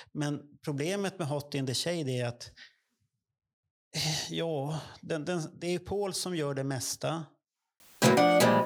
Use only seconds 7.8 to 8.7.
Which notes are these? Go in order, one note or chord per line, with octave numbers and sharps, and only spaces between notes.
A2 D3 E3 F#3 A3 A#3
F3 D4 F#5
G2 A#2 E3 F3 G3 G#3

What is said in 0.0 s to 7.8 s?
Men problemet med Hot in the Shade är att eh, ja, den, den, det är Paul som gör det mesta.